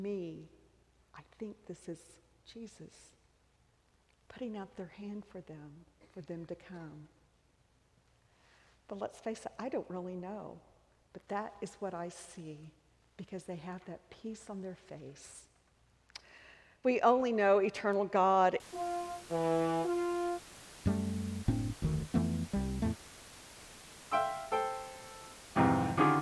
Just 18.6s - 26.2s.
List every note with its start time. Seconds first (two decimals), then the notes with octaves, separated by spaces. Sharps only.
18.74 F4
19.30 E3
19.85 F4
20.86 F#2 G3 A3
21.48 F#1 A2 C4 D4
21.82 F1 D2 D#3
22.14 F2 E3 A3 B3
22.53 C2 G3
22.82 E2 A2 A3
24.12 E5 F5 G5 C6 E6
24.52 A4 C5 G5
25.56 C2 F2 G#2 C3 D#3 E3
25.97 D3 D#3 C#4 F4 G4 G#4